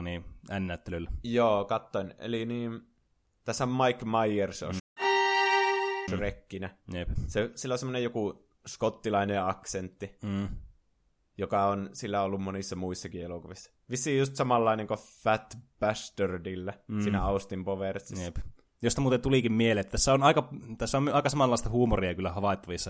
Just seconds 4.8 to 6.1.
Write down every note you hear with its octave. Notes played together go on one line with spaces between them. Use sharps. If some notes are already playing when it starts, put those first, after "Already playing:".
G4 A#5